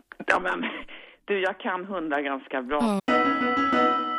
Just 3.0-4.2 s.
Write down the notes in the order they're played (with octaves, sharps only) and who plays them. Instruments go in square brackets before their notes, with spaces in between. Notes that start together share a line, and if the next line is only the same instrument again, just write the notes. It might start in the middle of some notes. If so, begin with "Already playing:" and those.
[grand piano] B3 D#4 [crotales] E6 B6 F#7
[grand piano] C#4
B3
C#4
[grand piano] B3 D#4 [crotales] E6 B6 F#7